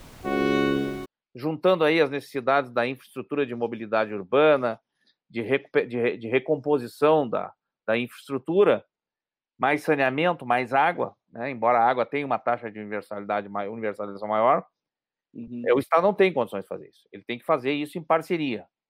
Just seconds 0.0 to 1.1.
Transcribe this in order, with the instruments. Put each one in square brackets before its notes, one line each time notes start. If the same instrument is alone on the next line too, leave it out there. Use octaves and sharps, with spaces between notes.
[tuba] C#2 [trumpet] F#4